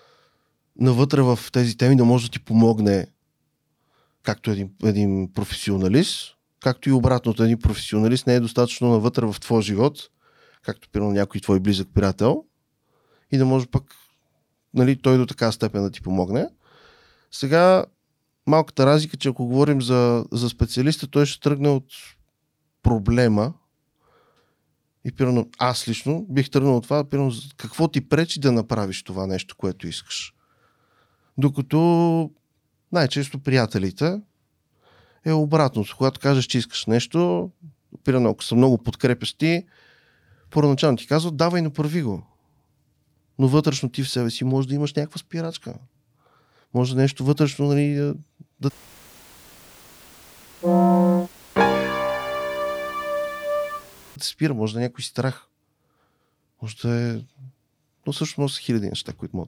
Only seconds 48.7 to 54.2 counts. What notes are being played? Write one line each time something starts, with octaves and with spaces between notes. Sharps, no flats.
F3 F#3
C2 A#4 D5 G#5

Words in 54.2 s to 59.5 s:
те спира, може да е някой страх. Може да е... Но са хиляди неща, които могат